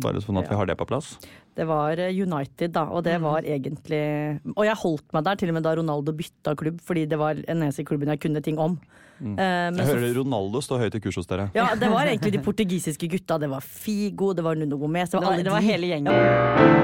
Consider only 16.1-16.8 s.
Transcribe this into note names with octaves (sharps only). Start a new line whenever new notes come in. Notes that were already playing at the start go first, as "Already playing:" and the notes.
Already playing: C2 B2 G#3 D4 F4
E2 D3 A3 C4 E4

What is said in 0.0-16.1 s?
Bare sånn at vi har det på plass. Det var eh, United, da, og det var egentlig Og jeg holdt meg der til og med da Ronaldo bytta klubb, fordi det var en eneste i klubben jeg kunne ting om. Eh, men Jeg så- hører Ronaldo stå høyt i kurs hos dere. ja, det var egentlig de portugisiske gutta. Det var Figo, det var Nuno Gomez. Det var, Det var- alle det var hele gjengen.